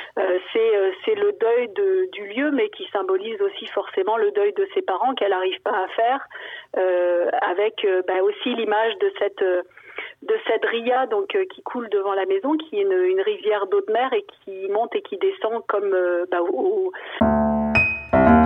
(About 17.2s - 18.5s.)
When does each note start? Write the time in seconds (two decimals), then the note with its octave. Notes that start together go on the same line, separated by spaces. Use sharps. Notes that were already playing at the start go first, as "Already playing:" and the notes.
17.21 D2
17.75 D#7
18.13 C2
18.27 D#2